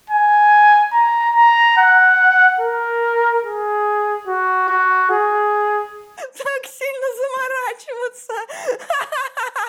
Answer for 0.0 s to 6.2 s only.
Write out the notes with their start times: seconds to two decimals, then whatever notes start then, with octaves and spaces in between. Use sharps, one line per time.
0.10 G#5
0.93 A#5
1.36 A#5
1.78 F#5
2.61 A#4
3.43 G#4
4.28 F#4
4.69 F#4
5.11 G#4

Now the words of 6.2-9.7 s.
так сильно заморачиваться,